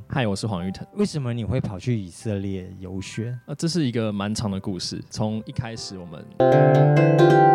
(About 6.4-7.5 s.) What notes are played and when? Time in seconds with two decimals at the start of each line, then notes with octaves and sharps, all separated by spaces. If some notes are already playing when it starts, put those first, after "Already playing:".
Already playing: C3 F4
6.52 D3
6.75 D3
6.96 E3 C5
7.18 F4 G4
7.30 G4